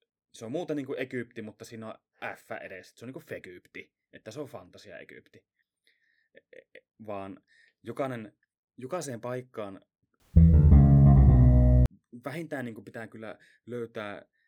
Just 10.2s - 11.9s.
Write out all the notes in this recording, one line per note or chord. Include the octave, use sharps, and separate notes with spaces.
E2 E3
D2 D3
C#2 C#3
C#2 C#3
C2 C3
B1 B2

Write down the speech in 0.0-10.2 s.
se on muuten niin kuin Egypti, mutta siinä on F edes. Se on niin kuin Fegypti että se on fantasia Egypti. E, e, vaan jokainen, jokaiseen paikkaan